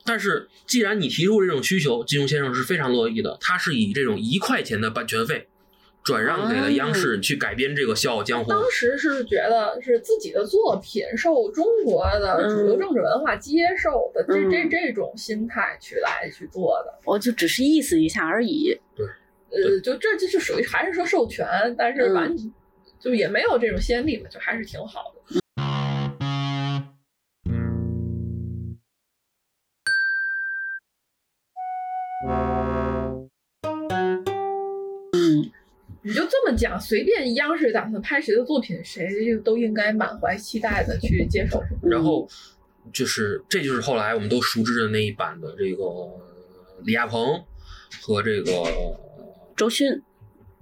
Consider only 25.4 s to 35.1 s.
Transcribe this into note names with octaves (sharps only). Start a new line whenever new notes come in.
C#2
C#3
F2 A#2
G6
F#5
D2 C3
D#4
F#3
G4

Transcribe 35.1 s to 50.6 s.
嗯你就这么讲，随便央视打算拍谁的作品，谁都应该满怀期待的去接受。然后就是这就是后来我们都熟知的那一版的这个李亚鹏和这个周迅，